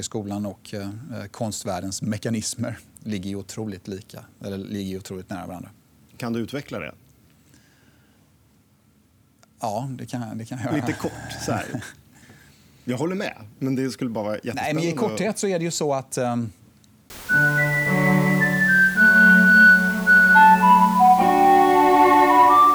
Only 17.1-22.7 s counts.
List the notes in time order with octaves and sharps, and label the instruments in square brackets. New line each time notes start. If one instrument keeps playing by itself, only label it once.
[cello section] D3 [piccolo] F#6
[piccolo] B6
[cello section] D3 F#3 [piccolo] B6
[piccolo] A6
G6
[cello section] F#3 A3 [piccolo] F#6
[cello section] F#3 A3
[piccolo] F#6
A5
B5
B5
F#5
[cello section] D4 F#4 [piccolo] G5
[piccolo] A5
A5
A5
B5
D6